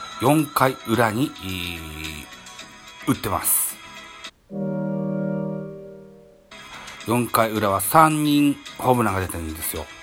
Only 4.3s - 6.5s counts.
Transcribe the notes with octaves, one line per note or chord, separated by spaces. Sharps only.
D#3 G3 A#3 A#4 C#5 D5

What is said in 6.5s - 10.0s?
4回裏は3人ホームランが出てるんですよ。